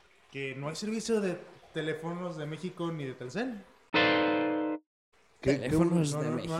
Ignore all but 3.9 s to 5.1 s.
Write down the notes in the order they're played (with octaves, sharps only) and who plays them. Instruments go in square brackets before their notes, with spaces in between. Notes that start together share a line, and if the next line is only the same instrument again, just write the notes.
[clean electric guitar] D#4 A4 B4 C5 D5 F5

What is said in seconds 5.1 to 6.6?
¿Qué- qué- Teléfonos No, de no, no, México.